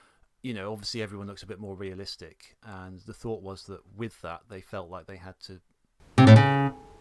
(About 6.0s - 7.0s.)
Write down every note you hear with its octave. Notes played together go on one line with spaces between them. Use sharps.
C3
A2
C#3